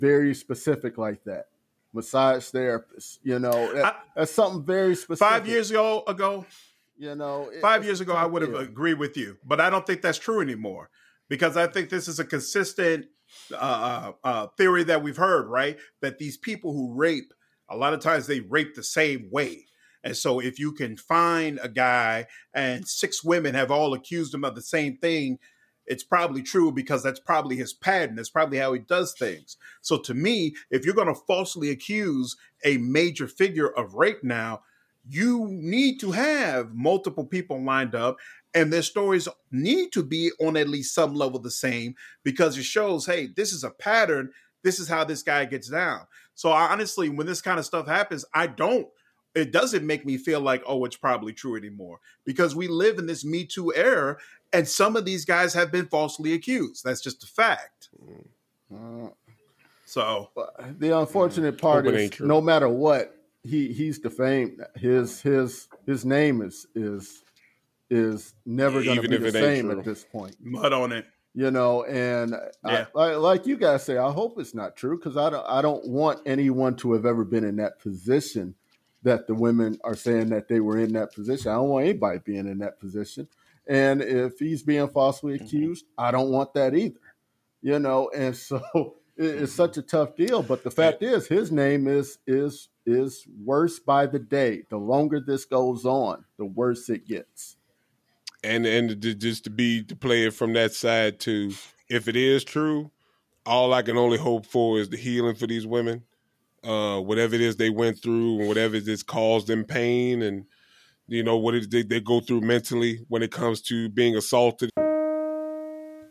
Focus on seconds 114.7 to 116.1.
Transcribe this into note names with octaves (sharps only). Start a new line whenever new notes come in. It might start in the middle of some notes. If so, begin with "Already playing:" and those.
D#4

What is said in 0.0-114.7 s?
very specific like that massage therapist you know that- I- that's something very specific Five years ago, ago you know it- five years ago, I would have agreed with you, but I don't think that's true anymore because I think this is a consistent uh, uh, theory that we've heard, right? That these people who rape, a lot of times they rape the same way. And so if you can find a guy and six women have all accused him of the same thing, it's probably true because that's probably his pattern. That's probably how he does things. So to me, if you're going to falsely accuse a major figure of rape now, you need to have multiple people lined up and their stories need to be on at least some level the same because it shows hey this is a pattern this is how this guy gets down so I, honestly when this kind of stuff happens i don't it doesn't make me feel like oh it's probably true anymore because we live in this me too era and some of these guys have been falsely accused that's just a fact Uh, so the unfortunate part Hope it is ain't true. no matter what he he's defamed his his his name is is is never going to be if the same true. at this point mud on it you know and Yeah. I, I, like you guys say i hope it's not true because i don't i don't want anyone to have ever been in that position that the women are saying that they were in that position. I don't want anybody being in that position. And if he's being falsely Mm-hmm. accused i don't want that either you know? And so it, it's such a tough deal. But the fact is his name is is is worse by the day. The longer this goes on the worse it gets. And and just to be to play it from that side too. If it is true, all I can only hope for is the healing for these women. Uh, whatever it is they went through, and whatever it is caused them pain, and you know what it, they, they go through mentally when it comes to being assaulted